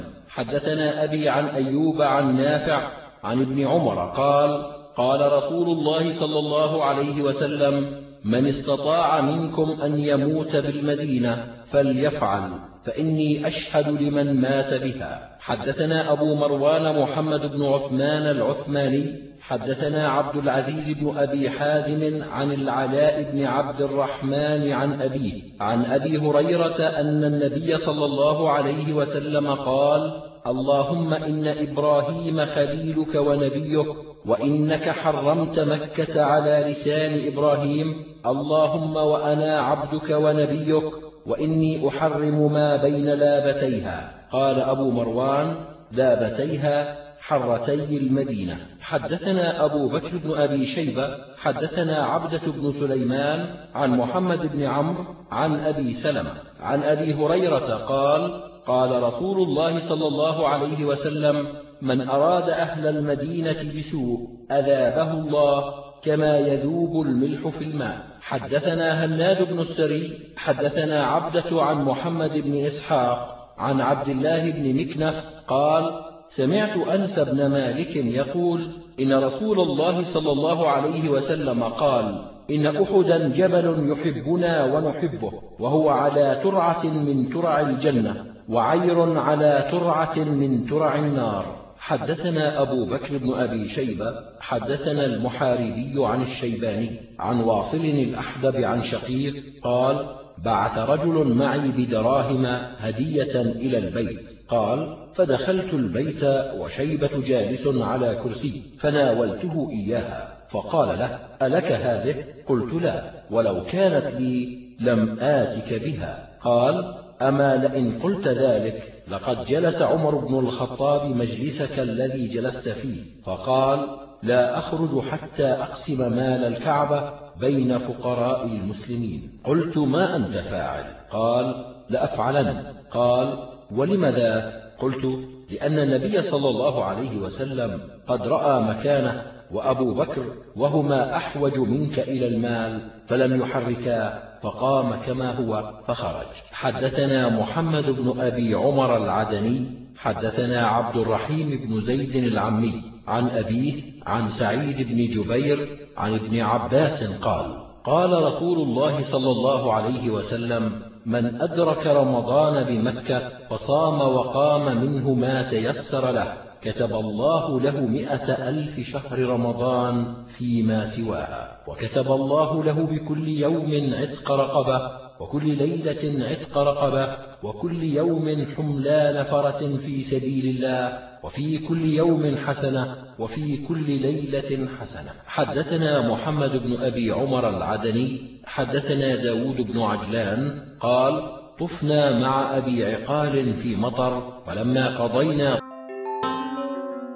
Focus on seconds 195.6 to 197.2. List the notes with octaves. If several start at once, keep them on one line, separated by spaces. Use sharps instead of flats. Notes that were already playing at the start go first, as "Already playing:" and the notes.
Already playing: C4
E5
G4
A5
C4 G#4
C#4
C#5
F#4
B3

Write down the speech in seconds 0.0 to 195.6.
حدثنا أبي عن أيوب عن نافع عن ابن عمر قال قال رسول الله صلى الله عليه وسلم من استطاع منكم أن يموت بالمدينة فليفعل فإني أشهد لمن مات بها. حدثنا أبو مروان محمد بن عثمان العثماني حدثنا عبد العزيز بن أبي حازم عن العلاء بن عبد الرحمن عن أبيه عن أبي هريرة أن النبي صلى الله عليه وسلم قال اللهم إن إبراهيم خليلك ونبيك وإنك حرمت مكة على لسان إبراهيم اللهم وأنا عبدك ونبيك وإني أحرم ما بين لابتيها قال أبو مروان لابتيها؟ حرتي المدينة. حدثنا أبو بكر بن أبي شيبة حدثنا عبدة بن سليمان عن محمد بن عمرو عن أبي سلمة عن أبي هريرة قال قال رسول الله صلى الله عليه وسلم من أراد أهل المدينة بسوء أذابه الله كما يذوب الملح في الماء. حدثنا هناد بن السري حدثنا عبدة عن محمد بن إسحاق عن عبد الله بن مكنف قال سمعت أنس بن مالك يقول إن رسول الله صلى الله عليه وسلم قال إن أحدا جبل يحبنا ونحبه وهو على ترعة من ترع الجنة وعير على ترعة من ترع النار. حدثنا أبو بكر بن أبي شيبة حدثنا المحاربي عن الشيباني عن واصل الأحدب عن شقيق قال بعث رجل معي بدراهم هدية إلى البيت. قال فدخلت البيت وشيبة جالس على كرسي فناولته إياها فقال له ألك هذه؟ قلت لا ولو كانت لي لم آتك بها. قال أما لئن قلت ذلك لقد جلس عمر بن الخطاب مجلسك الذي جلست فيه. فقال لا أخرج حتى أقسم مال الكعبة بين فقراء المسلمين. قلت ما أنت فاعل؟ قال لأفعلن. قال ولم ذا قلت لأن النبي صلى الله عليه وسلم قد رأى مكانه وأبو بكر وهما أحوج منك إلى المال فلم يحركا فقام كما هو فخرج. حدثنا محمد بن أبي عمر العدني حدثنا عبد الرحيم بن زيد العمي عن أبيه عن سعيد بن جبير عن ابن عباس قال قال رسول الله صلى الله عليه وسلم من أدرك رمضان بمكة فصام وقام منه ما تيسر له كتب الله له مئة ألف شهر رمضان فيما سواها وكتب الله له بكل يوم عتق رقبة وكل ليلة عتق رقبة وكل يوم حملان فرس في سبيل الله وفي كل يوم حسنة وفي كل ليلة حسنة. حدثنا محمد بن أبي عمر العدني حدثنا داود بن عجلان قال طفنا مع أبي عقال في مطر فلما قضينا